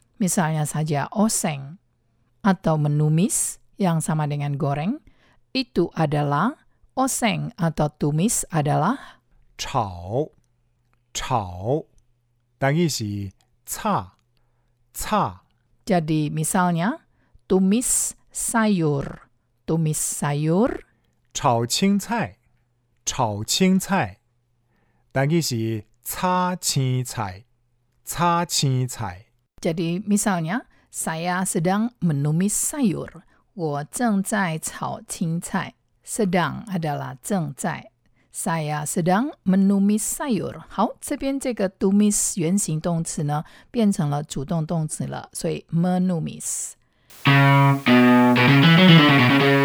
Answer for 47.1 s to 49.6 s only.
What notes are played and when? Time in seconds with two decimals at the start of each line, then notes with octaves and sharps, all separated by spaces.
47.27 C#3
47.88 B2
48.37 B2
48.48 C#3
48.64 E3
48.79 F#3
48.89 E3
48.99 D3
49.09 C#3
49.19 B2
49.30 C#3
49.40 C#3